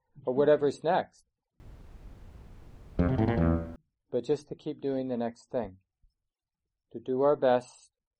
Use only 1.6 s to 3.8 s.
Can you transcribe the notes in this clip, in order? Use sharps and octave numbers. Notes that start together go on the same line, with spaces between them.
F2
C3
A2
A#2
E2